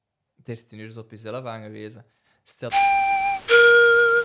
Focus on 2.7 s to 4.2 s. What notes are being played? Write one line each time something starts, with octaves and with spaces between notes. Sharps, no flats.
G5
A#4